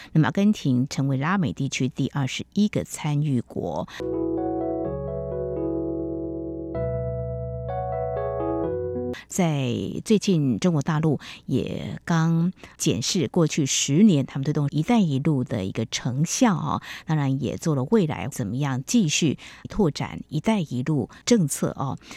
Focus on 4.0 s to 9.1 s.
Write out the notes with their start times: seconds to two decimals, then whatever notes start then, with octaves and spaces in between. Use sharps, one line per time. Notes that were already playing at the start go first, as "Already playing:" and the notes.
Already playing: C#2 B2 F#3 E4 F#4 G#4 B4
4.13 E4 G#4
4.37 C#5 F#5
4.61 B4 E5
4.85 C#2 C#3 F#3 G#4 C#5
5.08 B4 E5
5.31 F#4 B4
5.56 E4 G#4
6.74 C#2 B2 F#3 B4 E5
7.69 C#5 F#5
7.92 B4 E5
8.16 G#4 C#5
8.40 E4 G#4
8.64 F#2 E3 F#4 B4
8.95 B3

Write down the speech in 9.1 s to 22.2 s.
在最近，中国大陆也刚检视过去十年他们推动“一带一路”的一个成效哦。当然，也做了未来怎么样继续拓展“一带一路”政策哦。